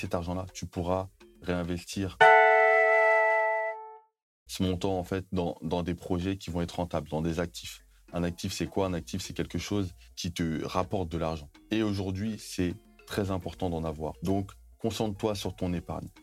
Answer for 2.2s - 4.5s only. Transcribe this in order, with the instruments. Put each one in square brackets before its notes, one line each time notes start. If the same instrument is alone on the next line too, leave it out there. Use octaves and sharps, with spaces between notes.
[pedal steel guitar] A4 F#5 [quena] E5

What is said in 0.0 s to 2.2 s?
cet argent-là, tu pourras réinvestir